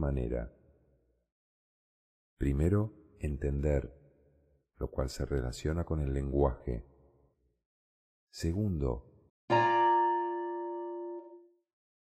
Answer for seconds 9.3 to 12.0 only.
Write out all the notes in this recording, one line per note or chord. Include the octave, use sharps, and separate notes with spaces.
F4 D5 G#5 A#5